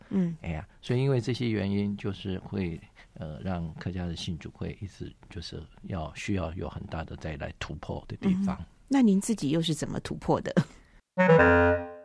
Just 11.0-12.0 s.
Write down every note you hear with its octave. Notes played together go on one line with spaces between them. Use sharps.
F#3
E3
F2